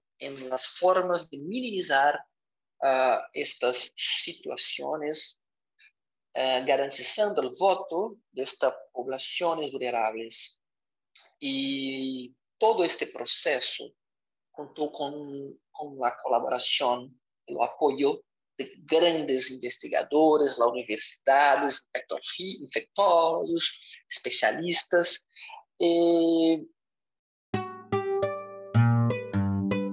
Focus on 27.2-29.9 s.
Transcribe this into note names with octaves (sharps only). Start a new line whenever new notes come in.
F#4
G4
D5
A#2
B4
G2
B4